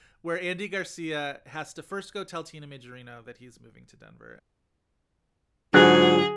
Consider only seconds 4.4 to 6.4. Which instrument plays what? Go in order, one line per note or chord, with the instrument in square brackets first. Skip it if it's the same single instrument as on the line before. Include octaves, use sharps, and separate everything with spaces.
[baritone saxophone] G#2 [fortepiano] D3 F#3 F#6 [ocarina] F4 [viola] G#4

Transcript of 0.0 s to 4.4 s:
Where Andy Garcia has to first go tell Tina Majorino that he's moving to Denver,